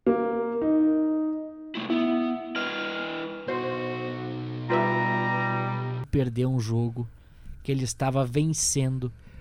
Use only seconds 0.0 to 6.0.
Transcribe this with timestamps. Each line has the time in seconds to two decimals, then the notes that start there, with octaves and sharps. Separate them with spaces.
0.07 A#3
0.62 D#4
1.75 C3 A3 E4
1.90 B3 E4
2.56 E4 B4 D#5 F6
3.48 B2 D#4 F#4 C5
4.70 G3 F4 B4 E5 A#5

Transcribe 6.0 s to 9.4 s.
perder um jogo que ele estava vencendo